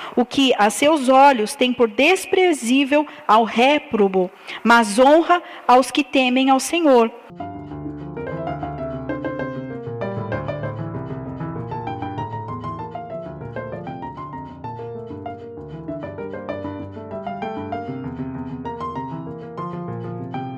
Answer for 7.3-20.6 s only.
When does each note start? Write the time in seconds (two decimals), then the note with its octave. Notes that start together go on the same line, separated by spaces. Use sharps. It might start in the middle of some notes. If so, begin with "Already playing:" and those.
Already playing: F3
7.40 G2 F5
7.55 D2
7.71 D2
7.85 D3
8.01 F3
8.17 F2 A#4
8.27 C5
8.32 E3
8.37 E5
8.47 D2 F5
8.62 D2 F5
8.78 C3 E5
8.93 C3
9.09 D3 C5
9.24 D3 C5
9.39 C3 C5
9.56 C3
9.70 A#3
9.86 A#2
10.01 G3 D5
10.17 A2
10.32 D2 C5
10.48 D2 D5
10.63 A2 C5
10.79 E3
10.94 C2
11.10 C2
11.26 F2
11.40 E3
11.56 A#2
11.71 A#2 A5
11.87 G2 G5
12.02 G2 G5
12.17 A2 A#5
12.33 A2 A#5
12.48 E2 C6
12.64 E3 C6
12.79 A#3 A5
12.94 A#3 F5
13.10 F3 E5
13.26 D2
13.41 A#2 A#4
13.56 A3 C5
13.72 F3 D5
13.87 C3 G5
14.02 D2 A#5
14.17 D2 C6
14.33 F2 A#5
14.49 F2
14.64 A#2 A5
14.79 A#3
14.95 A3
15.10 G2
15.26 A#3 F5
15.42 A#3
15.57 D2
15.72 E3
15.88 D3 E5
16.03 G2 D5
16.18 G3 A#4
16.33 A#3 C5
16.49 G2 D5
16.64 G2
16.80 G2
16.96 A3
17.11 G3 E5
17.27 G3 F5
17.42 A3 G5
17.57 G2
17.72 A#3 F5
17.88 C3
18.04 E2
18.19 C3
18.35 E2
18.50 E2
18.65 A#3 A#5
18.80 E2 C6
18.95 C3 A#5
19.11 E3
19.27 A#3
19.42 A#3
19.58 F3 C6
19.73 F3
19.88 A#2
20.04 F3
20.20 C3
20.34 C3 G5